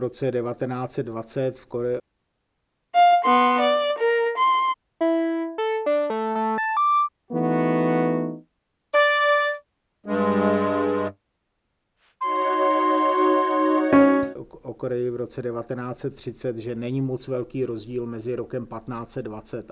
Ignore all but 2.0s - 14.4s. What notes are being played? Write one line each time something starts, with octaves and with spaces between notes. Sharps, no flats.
F5
B3 C6
D5
A#4
C6
E4
A4
D4
A3
A3
A5
D6
E3 A3 B3 D#4 F#4
D5
G2 G#3
D#4 F#4 C#5 C6
C#4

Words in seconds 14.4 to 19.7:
o Koreji v roce 1930, že není moc velký rozdíl mezi rokem 1520